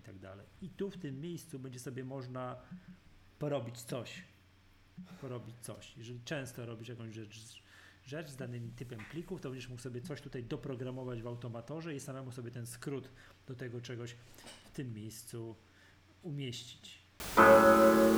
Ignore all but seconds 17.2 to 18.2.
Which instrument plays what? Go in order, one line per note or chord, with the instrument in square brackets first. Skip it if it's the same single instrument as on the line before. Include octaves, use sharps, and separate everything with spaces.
[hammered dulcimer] F#2 A2 G#3 A4